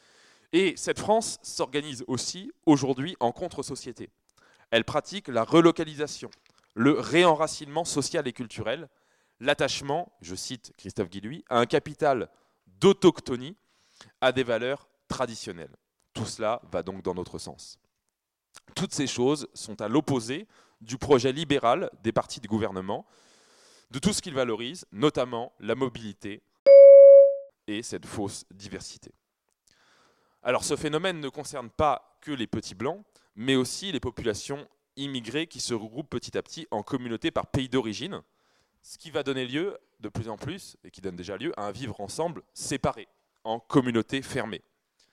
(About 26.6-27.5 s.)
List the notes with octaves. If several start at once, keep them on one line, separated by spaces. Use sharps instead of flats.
C#5